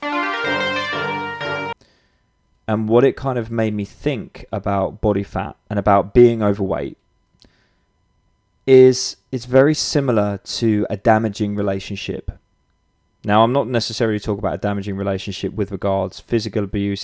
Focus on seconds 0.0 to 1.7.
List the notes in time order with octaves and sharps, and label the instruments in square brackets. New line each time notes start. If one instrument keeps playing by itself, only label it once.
[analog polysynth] D4
F4
G4
A#4
G2 D3 C5
C5
D5
G2 D3 A#4
G2 D3 A#4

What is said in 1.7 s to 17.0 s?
and what it kind of made me think about body fat and about being overweight is it's very similar to a damaging relationship. Now, I'm not necessarily talking about a damaging relationship with regards physical abuse.